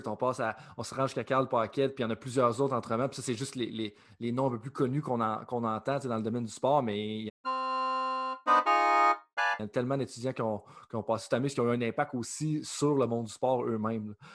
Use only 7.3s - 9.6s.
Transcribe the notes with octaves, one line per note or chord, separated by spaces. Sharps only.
C4 F6
B3 D4 D#4 B4 C5 D#5
D#4 F4 G#4 A#5 C#6 F6
B4 D5 F5 G#5 A5 F#6